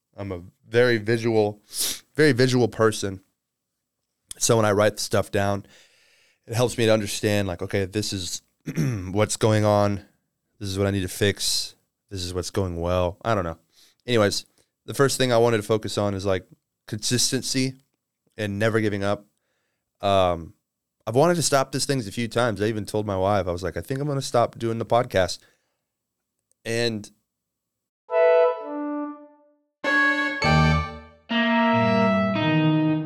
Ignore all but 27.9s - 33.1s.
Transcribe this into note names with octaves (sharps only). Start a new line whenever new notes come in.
A4 B4 E5
D4
D4 C#5
D#2 A4 D5 G5 C#7
A#3 E5
G2 A#2 G3
B2 D#3 E3 D#4